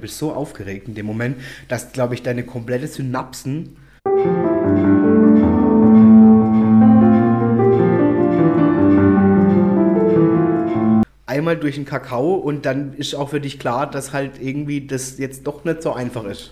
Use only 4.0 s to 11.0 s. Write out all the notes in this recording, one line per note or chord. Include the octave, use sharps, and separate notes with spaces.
G4
F3
E4
G2
G2
A3
D4
E2
A3
A2
A2
A3
A2
A2
C4
F4
A#2
A#3
G4
F3
D4
F4
E3
D4
G2
G2
G3
F3
F3
E4
A4
E3
F4
F4
A2